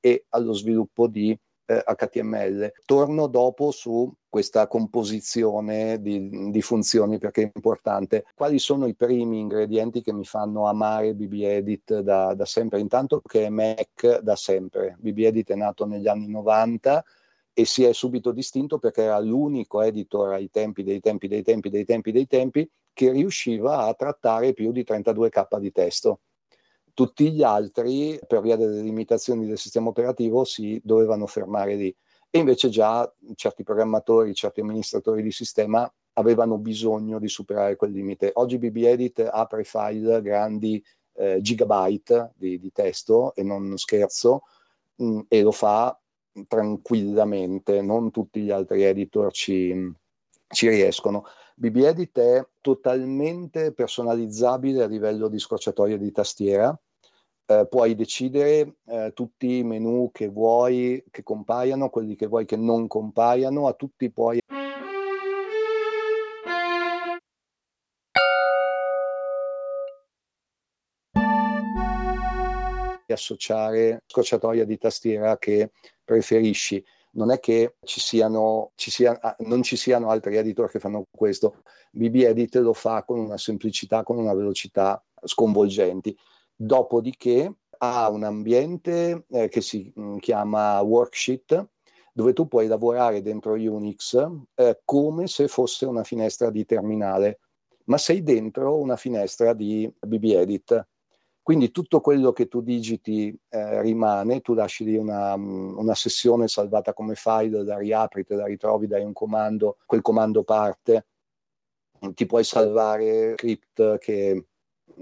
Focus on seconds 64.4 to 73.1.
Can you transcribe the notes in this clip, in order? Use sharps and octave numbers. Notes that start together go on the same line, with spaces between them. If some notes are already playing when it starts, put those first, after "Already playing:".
C#4
G4
A4
F4
C#5 F#5 D#6 F6
G#3 A#3 D5 A5
F#1 F#4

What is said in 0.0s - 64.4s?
e allo sviluppo di eh, HTML. Torno dopo su questa composizione di, di, funzioni perché è importante. Quali sono i primi ingredienti che mi fanno amare BBEdit da, da sempre? Intanto che è Mac da sempre. BBEdit è nato negli anni 90 e si è subito distinto perché era l'unico editor ai tempi dei tempi dei tempi dei tempi dei tempi che riusciva a trattare più di 32k di testo. Tutti gli altri, per via delle limitazioni del sistema operativo, si dovevano fermare lì. E invece già certi programmatori, certi amministratori di sistema avevano bisogno di superare quel limite. Oggi BBEdit apre file grandi eh, gigabyte di, di, testo, e non scherzo, mh, mm, e lo fa tranquillamente, non tutti gli altri editor ci, ci riescono. BB Edit è totalmente personalizzabile a livello di scorciatoia di tastiera. Eh, puoi decidere eh, tutti i menu che vuoi che compaiano, quelli che vuoi che non compaiano, a tutti puoi